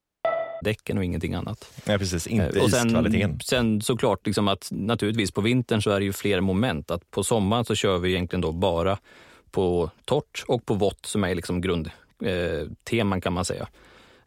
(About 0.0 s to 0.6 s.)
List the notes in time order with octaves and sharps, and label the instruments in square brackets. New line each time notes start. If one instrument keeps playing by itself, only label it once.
[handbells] E5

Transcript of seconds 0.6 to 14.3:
däcken och ingenting annat. Nej, precis. Inte Eh, och iskvaliteten. sen, sen såklart liksom att naturligtvis på vintern så är det ju fler moment. Att på sommaren så kör vi egentligen då bara på torrt och på vått som är liksom grundteman eh, kan man säga.